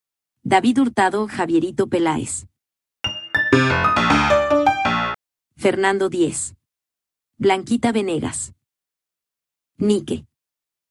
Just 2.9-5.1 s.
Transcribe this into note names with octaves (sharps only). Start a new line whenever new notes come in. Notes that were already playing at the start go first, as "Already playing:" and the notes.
F7
A6
C3
F1
D#6
A#1
D2
D5
D4
G5
A#1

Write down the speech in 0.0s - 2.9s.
David Hurtado, Javierito Peláez.